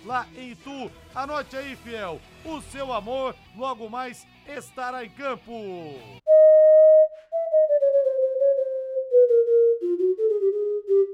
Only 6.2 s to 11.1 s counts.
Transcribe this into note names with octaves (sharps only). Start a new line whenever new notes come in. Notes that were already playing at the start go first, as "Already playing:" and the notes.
D#5
E5
D#5
D5
C#5
C#5
C5
C5
C#5
C5
B4
A#4
A#4
F4
F#4
A4
G#4
G4
G#4
G4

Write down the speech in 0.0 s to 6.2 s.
lá em Itu. Anote aí, fiel, o seu amor logo mais estará em campo.